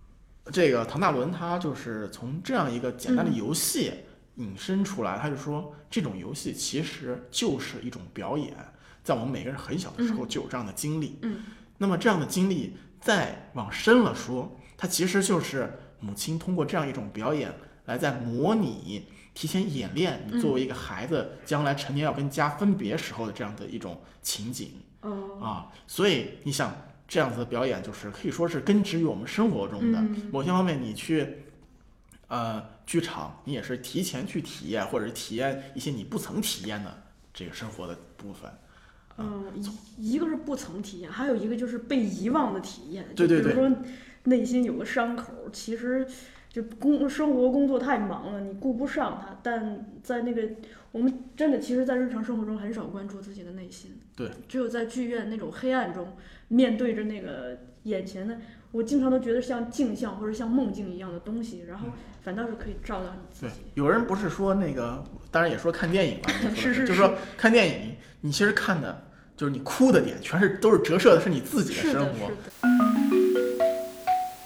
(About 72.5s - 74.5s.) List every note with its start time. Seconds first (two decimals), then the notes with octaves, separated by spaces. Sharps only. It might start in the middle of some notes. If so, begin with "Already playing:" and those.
72.63 B3
72.80 A3
72.96 C#4
73.12 F#4
73.35 B4
73.60 E5
74.07 F#5